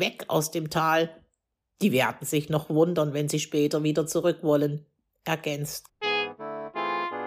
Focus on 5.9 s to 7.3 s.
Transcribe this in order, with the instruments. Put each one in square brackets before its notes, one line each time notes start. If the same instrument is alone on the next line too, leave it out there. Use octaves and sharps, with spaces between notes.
[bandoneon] G#2 E3 B3 [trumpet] G#4
[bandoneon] D3 A3 E4
[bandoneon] E3 A3 C4 E4 G#4 [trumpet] F4
[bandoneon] B2 B3 D4 F4 G#4